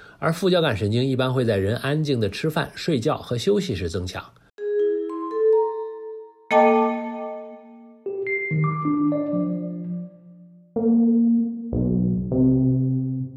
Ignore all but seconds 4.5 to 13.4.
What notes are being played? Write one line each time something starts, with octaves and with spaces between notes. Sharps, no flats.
G#4
E4
C6
A4
A#5
A#3 A4 D#5 G5 A5 D6
G4
C7
D#3
D6
D4
D5
F3
A#3
B1
C3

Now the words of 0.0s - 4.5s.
而副交感神经一般会在人安静的吃饭、睡觉和休息时增强。